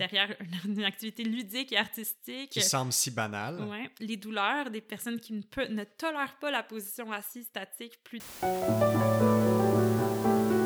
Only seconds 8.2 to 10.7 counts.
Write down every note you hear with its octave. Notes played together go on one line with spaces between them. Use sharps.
F#3 F#5
E5
A2
D5
A2
C#5
A3 B4
B4
F#3
G4
A2
F#4
A2 G4
A3 G4
F#4